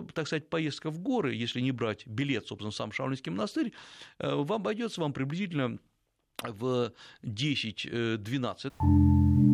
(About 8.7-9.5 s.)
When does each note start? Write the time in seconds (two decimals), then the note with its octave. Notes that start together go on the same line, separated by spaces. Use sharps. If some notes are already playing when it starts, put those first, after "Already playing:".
8.80 F2 C3 G#3 D4 A5
9.35 C3 G#3 D4